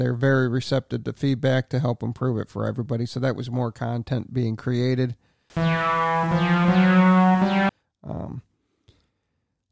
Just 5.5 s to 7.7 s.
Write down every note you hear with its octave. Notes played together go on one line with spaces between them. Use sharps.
E3
F3
F#3
G3